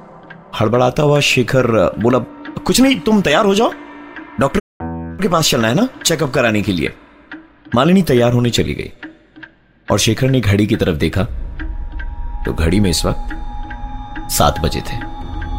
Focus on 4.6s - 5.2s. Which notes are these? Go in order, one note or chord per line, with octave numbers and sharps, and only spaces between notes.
E2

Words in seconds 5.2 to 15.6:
के पास चलना है ना, चेकअप कराने के लिए। मालिनी तैयार होने चली गई और शेखर ने घड़ी की तरफ़ देखा तो घड़ी में इस वक्त सात बजे थे।